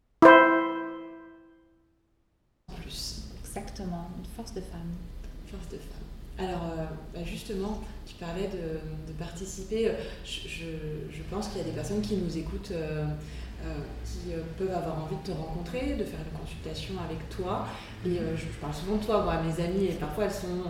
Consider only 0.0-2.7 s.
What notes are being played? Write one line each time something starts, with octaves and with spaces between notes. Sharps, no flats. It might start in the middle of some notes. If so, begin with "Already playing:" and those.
E4 C5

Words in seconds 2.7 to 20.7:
plus. Exactement, une force de femme. Force de femme. Alors, euh, bah, justement, tu parlais de, participer. Je, pense qu'il y a des personnes qui nous écoutent, euh, euh, qui peuvent avoir envie de te rencontrer, de faire une consultation avec toi. Et je, parle souvent de toi, moi, mes amies, et parfois elles sont